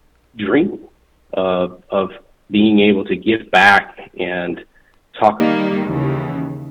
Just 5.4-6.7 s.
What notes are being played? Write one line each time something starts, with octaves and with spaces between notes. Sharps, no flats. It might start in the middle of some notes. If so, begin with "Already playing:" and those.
Already playing: D#3 G3 A#3 D#4
D#2 C#3 E3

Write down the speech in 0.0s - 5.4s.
dream uh, of being able to give back and talk